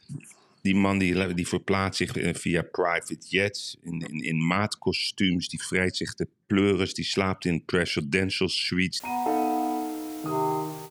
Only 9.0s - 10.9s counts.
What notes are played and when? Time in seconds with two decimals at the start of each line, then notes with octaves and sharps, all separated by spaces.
9.04 B3 A#5 D#7
9.26 D#4 A4 F5
10.24 C3 D#3 D#6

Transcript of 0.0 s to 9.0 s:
Die man die, die verplaatst zich via private jets in, in, in maatkostuums. Die vreet zich de pleuris. Die slaapt in presidential suites.